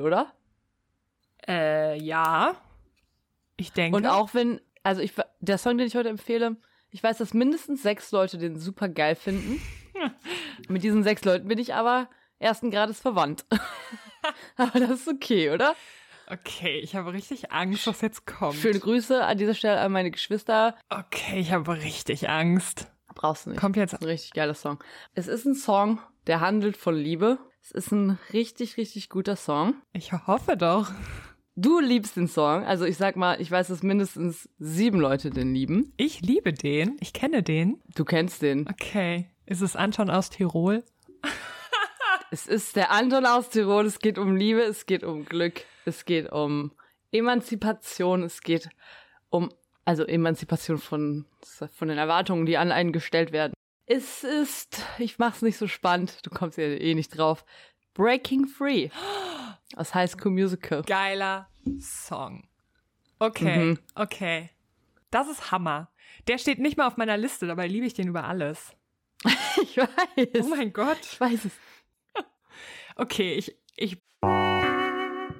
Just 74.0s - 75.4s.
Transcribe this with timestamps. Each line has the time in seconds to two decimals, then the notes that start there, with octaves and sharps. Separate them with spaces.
74.23 G2 F#4
74.63 C4 D4